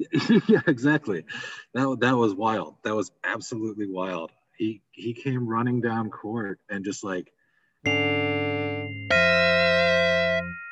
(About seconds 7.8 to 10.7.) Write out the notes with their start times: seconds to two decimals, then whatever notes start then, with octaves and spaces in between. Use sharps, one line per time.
7.86 G#2 D3 C#4 C7 F7
9.11 F2 F3 C5 E5 F6 A#6 D#7